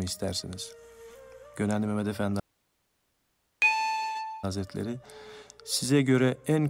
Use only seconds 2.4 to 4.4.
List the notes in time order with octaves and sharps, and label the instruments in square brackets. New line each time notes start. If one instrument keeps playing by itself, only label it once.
[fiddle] A5 [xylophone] D#7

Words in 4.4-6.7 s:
Hazretleri size göre en